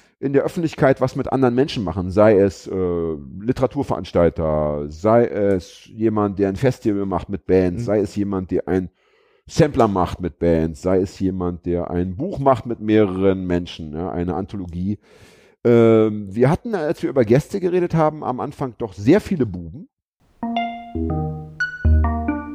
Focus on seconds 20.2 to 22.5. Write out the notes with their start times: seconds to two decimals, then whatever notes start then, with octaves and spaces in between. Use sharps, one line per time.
20.43 A#3
20.56 F5
20.95 E2
21.10 D#3
21.60 F#6
21.85 D#2
22.04 A#3
22.28 D4